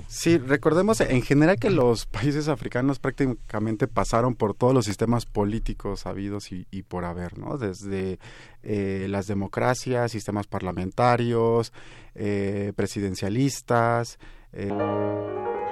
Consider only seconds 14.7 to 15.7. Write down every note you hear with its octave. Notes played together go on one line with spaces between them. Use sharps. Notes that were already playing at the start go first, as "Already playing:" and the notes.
Already playing: G#2 F5 G#5
A#4 D5
F#4
G#4
A#4
G#4 B4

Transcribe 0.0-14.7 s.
Sí, recordemos en general que los países africanos prácticamente pasaron por todos los sistemas políticos habidos y, por haber, ¿no? Desde eh, las democracias, sistemas parlamentarios, eh, presidencialistas,